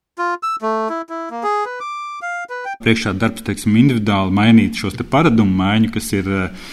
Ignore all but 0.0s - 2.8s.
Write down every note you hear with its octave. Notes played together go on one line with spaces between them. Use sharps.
F4
E6
A3
E4
E4
A#3
G#4
B4
D6
F5
B4
G5